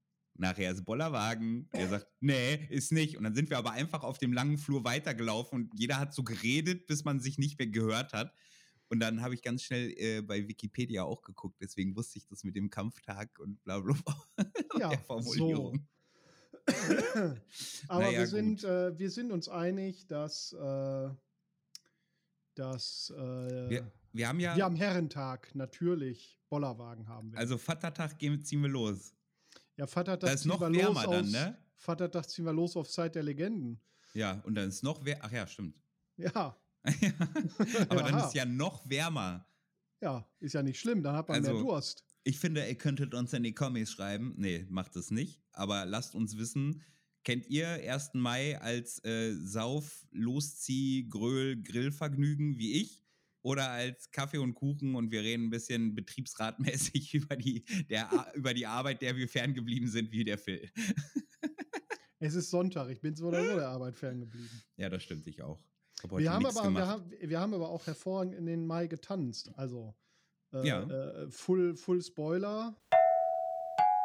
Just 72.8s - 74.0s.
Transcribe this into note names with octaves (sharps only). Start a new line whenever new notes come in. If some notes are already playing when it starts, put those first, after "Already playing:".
E5 F#5
F#5 G#5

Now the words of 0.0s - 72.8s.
Nachher ist Bollerwagen, der sagt, nee, ist nicht. Und dann sind wir aber einfach auf dem langen Flur weitergelaufen und jeder hat so geredet, bis man sich nicht mehr gehört hat. Und dann habe ich ganz schnell äh, bei Wikipedia auch geguckt, deswegen wusste ich das mit dem Kampftag und bla bla bla. Ja, der Formulierung. Aber Naja, wir, sind, äh, wir sind uns einig, dass, äh, dass äh, Wir, wir haben ja, wir am Herrentag natürlich Bollerwagen haben werden. also Vatertag gehen, ziehen wir los. Ja, Vatertag da ist ziehen noch wir wärmer los dann, aus, ne? Vatertag ziehen wir los auf Zeit der Legenden. Ja, und dann ist noch wärmer. Ach ja, stimmt. Ja, aber dann ist ja noch wärmer. ja, ist ja nicht schlimm, dann hat man mehr Also, Durst. Ich finde, ihr könntet uns in die Comics schreiben. Nee, macht es nicht. Aber lasst uns wissen, kennt ihr 1. Mai als äh, Sauf, Loszieh, Gröl, Grillvergnügen wie ich? Oder als Kaffee und Kuchen und wir reden ein bisschen betriebsratmäßig über die, der, über die Arbeit, der wir ferngeblieben sind, wie der Phil. Es ist Sonntag, ich bin so oder so der Arbeit ferngeblieben. Ja, das stimmt, ich auch. Ich hab Wir haben, aber, wir, haben, wir haben aber auch hervorragend in den Mai getanzt. Also, äh, Ja. äh, full, full Spoiler.